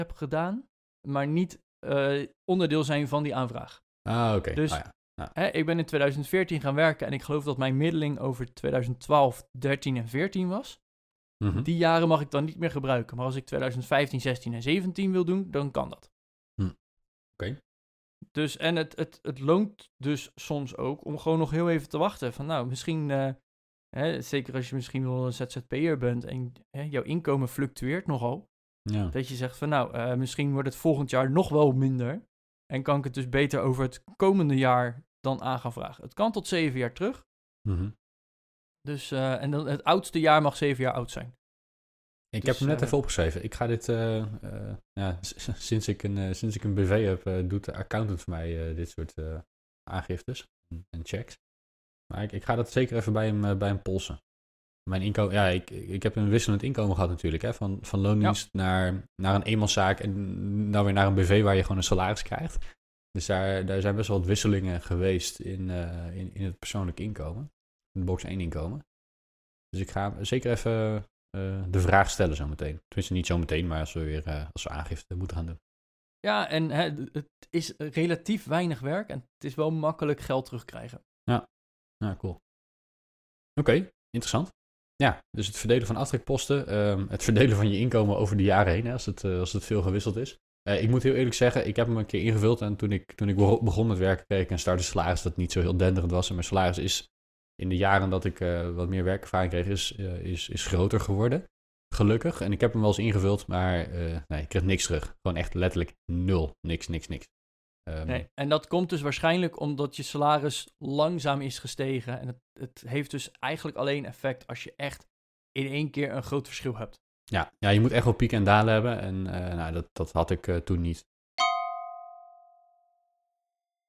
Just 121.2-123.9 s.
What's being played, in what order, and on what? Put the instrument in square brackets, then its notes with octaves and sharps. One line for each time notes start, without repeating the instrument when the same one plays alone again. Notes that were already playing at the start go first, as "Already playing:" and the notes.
[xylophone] F5 F#5 C6 D#6 C#7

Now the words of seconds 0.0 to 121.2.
hebt gedaan, maar niet eh, onderdeel zijn van die aanvraag. Ah, oké. Dus- Ah, ja. Hè, ik ben in 2014 gaan werken en ik geloof dat mijn middeling over 2012, 13 en 14 was. Mhm. Die jaren mag ik dan niet meer gebruiken. Maar als ik 2015, 16 en 17 wil doen, dan kan dat. Hm. Oké. Dus, en het, het, het loont dus soms ook om gewoon nog heel even te wachten. Van nou, misschien, eh, hè, zeker als je misschien wel een ZZP'er bent en hè, jouw inkomen fluctueert nogal. Ja. Dat je zegt van nou, eh, misschien wordt het volgend jaar nog wel minder. En kan ik het dus beter over het komende jaar dan aan gaan vragen. Het kan tot zeven jaar terug. Mhm. Dus, eh, en dan het oudste jaar mag zeven jaar oud zijn. Ik Dus, heb hem net eh, even opgeschreven. Ik ga dit, eh, ja, sinds, ik een, sinds ik een BV heb, doet de accountant voor mij dit soort aangiftes en- checks. Maar ik, ik ga dat zeker even bij hem, bij hem polsen. Mijn inkomen, ja, ik, ik heb een wisselend inkomen gehad natuurlijk, hè, van, van loondienst naar, naar een eenmanszaak en nou weer naar een BV waar je gewoon een salaris krijgt. Dus daar, daar zijn best wel wat wisselingen geweest in, eh, in, in het persoonlijk inkomen, in de box 1 inkomen. Dus ik ga zeker even eh, de vraag stellen zometeen. Tenminste, niet zometeen, maar als we weer eh, als we aangifte moeten gaan doen. Ja, en hè, het is relatief weinig werk en het is wel makkelijk geld terugkrijgen. Ja, cool. Oké, interessant. Ja, dus het verdelen van aftrekposten, ehm, het verdelen van je inkomen over de jaren heen, hè, als, het, als het veel gewisseld is. Eh, ik moet heel eerlijk zeggen, ik heb hem een keer ingevuld en toen ik, toen ik begon met werken kreeg ik een starter salaris dat niet zo heel denderend was. En mijn salaris is in de jaren dat ik eh, wat meer werkervaring kreeg, is, eh, is, is groter geworden. Gelukkig. En ik heb hem wel eens ingevuld, maar nee, ik kreeg niks terug. Gewoon echt letterlijk nul. Niks, niks, niks. Ehm, Nee. En dat komt dus waarschijnlijk omdat je salaris langzaam is gestegen. En het, het heeft dus eigenlijk alleen effect als je echt in één keer een groot verschil hebt. Ja, ja, je moet echt wel pieken en dalen hebben. En eh, nou, dat, dat had ik eh, toen niet.